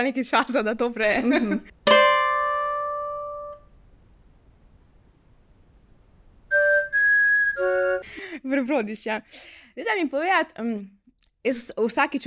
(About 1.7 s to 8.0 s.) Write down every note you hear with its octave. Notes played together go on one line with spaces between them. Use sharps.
C5 D5
D5 G6
G#6
F#4 C#5 F6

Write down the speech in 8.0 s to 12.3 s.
prebrodiš. Ja. Zdaj, da mi povedati, um, jaz vsakič